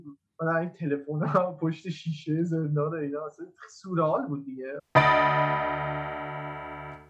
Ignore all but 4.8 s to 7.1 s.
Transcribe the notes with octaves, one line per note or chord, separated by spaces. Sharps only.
D2 D#5 B5 A6 D7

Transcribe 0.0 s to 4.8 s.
مثلا این تلفن پشت شیشه زندان اینا اصلا سورال بود دیگه.